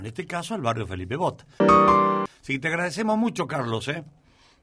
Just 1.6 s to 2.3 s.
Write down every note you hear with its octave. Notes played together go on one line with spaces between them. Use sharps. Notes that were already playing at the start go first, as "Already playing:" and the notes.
Already playing: E3 G3 A#3 D4
C#6 D#6
C6 D6